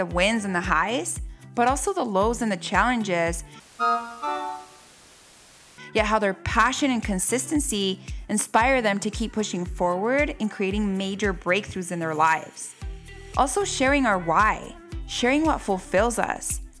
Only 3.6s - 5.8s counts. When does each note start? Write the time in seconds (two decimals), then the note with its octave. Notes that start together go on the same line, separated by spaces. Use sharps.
3.79 A#3 D#6 F6
4.22 D4 F#4 D6 E6